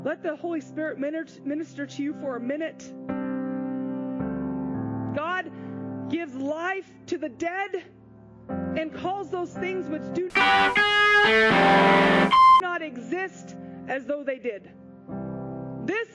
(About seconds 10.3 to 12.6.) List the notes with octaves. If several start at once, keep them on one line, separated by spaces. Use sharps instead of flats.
G4 B4
G#4
A3
F2 G3
C6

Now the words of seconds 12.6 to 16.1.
not exist as though they did. This